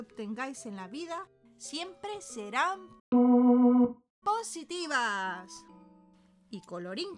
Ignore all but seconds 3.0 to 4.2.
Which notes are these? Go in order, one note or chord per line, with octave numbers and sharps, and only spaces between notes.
B3